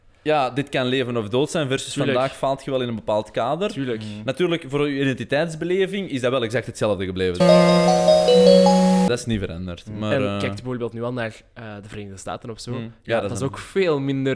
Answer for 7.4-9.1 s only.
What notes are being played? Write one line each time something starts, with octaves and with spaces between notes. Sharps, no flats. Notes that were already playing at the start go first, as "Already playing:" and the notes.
Already playing: F3 B4 C#5
D#5
D#5
F#5
D#5
F#3 B4
C#5
G#5